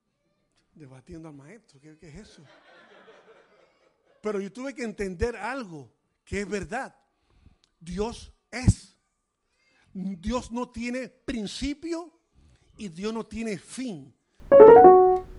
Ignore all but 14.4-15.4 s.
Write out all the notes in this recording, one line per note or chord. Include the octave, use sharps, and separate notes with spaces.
C#5
A4
A#4
F#5
F#4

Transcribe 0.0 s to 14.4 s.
debatiendo al maestro, ¿qué, qué es eso? Pero yo tuve que entender algo que es verdad. Dios es. Dios no tiene principio y Dios no tiene fin.